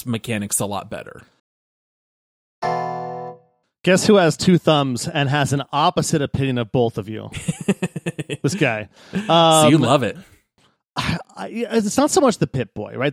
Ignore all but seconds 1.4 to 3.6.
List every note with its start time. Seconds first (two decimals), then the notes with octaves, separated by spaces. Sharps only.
2.62 B2 E3 F4 A4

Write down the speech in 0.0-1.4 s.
mechanics a lot better.